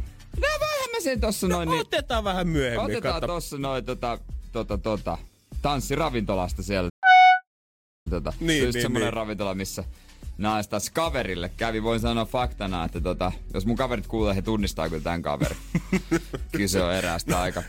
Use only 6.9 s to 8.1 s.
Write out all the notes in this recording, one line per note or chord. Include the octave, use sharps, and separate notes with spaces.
F#5